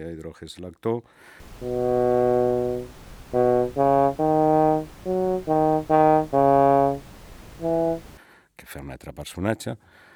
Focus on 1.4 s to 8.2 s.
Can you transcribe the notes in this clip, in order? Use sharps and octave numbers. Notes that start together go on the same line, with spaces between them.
B2
B2
C#3
D#3
F#3
D#3
D#3
C#3
E3